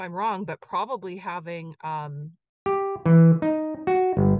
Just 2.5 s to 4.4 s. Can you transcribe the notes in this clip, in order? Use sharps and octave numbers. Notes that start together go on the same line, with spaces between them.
G4
E3
D#4
F#4
G1